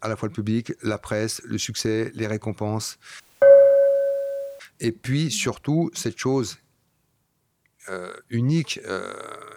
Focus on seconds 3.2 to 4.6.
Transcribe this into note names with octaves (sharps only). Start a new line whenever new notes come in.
C#5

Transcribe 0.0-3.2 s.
à la fois le public, la presse, le succès, les récompenses,